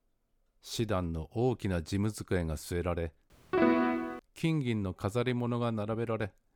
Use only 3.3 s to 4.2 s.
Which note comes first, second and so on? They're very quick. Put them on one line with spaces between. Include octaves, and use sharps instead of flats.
F#4 E4 B3